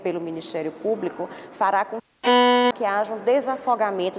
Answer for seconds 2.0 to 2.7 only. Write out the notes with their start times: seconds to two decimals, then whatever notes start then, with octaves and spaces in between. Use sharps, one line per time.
2.23 B3